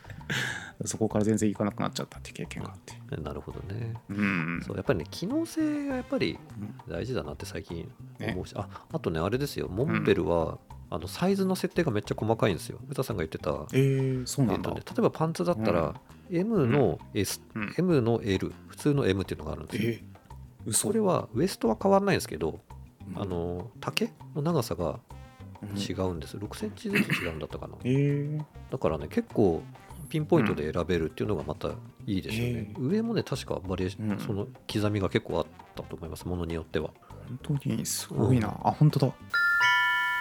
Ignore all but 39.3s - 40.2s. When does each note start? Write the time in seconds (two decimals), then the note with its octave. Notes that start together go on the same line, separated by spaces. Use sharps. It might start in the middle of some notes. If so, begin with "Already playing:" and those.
39.34 F6 A6
39.61 B5 A6 B6 C#7 F#7 G7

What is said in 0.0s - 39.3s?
そこから全然行かなくなっちゃったっていう経験があって。うん、なるほどね。うん。そうやっぱりね機能性がやっぱりうん。大事だなって最近ね。思うし、ああとねあれですよ。モンベルは、あのサイズの設定がめっちゃ細かいんですよ。歌さんが言ってた、えー、そうなんだ、えっとね、例えばパンツだったら、M の S、うん。M の L 普通の M っていうのがあるんですよ、えー、嘘。それはウエストは変わらないんですけど、うん。あの丈の長さがうん。違うんです、6センチずつ違うんだったかな。えー、だからね結構ピンポイントで選べるっていうのがまたいいですよね、へ上もね確かバリエーション、うん。その刻みが結構あったと思いますものによっては。本当にすごいな、あ本当だ。